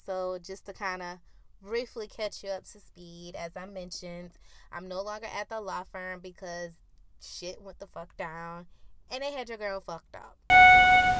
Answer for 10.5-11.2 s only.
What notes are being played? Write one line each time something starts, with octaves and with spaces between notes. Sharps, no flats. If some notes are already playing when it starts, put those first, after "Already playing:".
Already playing: F#5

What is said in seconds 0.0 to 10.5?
So just to kind of briefly catch you up to speed. As I mentioned, I'm no longer at the law firm because shit went the fuck down and they had your girl fucked up.